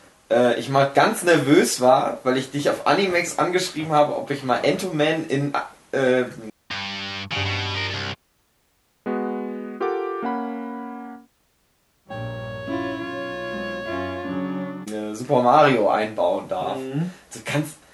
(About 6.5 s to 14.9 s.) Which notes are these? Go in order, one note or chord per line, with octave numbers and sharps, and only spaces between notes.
G2
G2 C#3 F#3
B2
F3 A#4
C2
G#3 B3 F#4
F4 G4 A4 A#4 F#5 D6
A#3 C#4 F#5 B5
A#1 G2 A#2 C#5 G5
C#4 E4 F4
B1 F4
G#3 C4
F#2 C#4 F4 E5 F5
C#3 F#3 C#4 D4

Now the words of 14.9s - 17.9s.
Super Mario einbauen darf. Mhm. So ganz